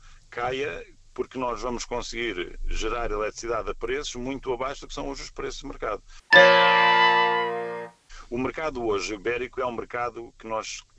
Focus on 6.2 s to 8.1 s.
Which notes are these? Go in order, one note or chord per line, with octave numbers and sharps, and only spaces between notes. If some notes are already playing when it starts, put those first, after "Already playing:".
A#2 F3 A#3 C#5 A5 B5 A6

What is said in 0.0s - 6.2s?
caia porque nós vamos conseguir gerar eletricidade a preços muito abaixo do que são hoje os preços de mercado.